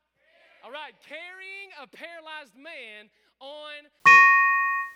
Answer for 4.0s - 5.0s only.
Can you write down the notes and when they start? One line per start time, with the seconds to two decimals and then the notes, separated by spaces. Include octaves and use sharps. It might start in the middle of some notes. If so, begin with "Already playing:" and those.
4.06 C#6 A#6 D#7